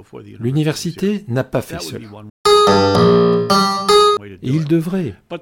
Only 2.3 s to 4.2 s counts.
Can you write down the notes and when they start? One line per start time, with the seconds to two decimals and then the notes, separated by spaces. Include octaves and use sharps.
2.46 G#4
2.67 G2
2.95 A#1
3.50 G3
3.89 G#4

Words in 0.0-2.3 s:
L'université n'a pas fait cela.